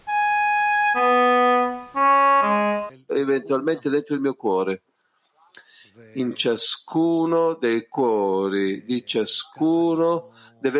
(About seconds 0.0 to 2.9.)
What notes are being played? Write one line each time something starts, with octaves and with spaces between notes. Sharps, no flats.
G#5
B3
C#4
G#3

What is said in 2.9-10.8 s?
eventualmente dentro il mio cuore in ciascuno dei cuori di ciascuno deve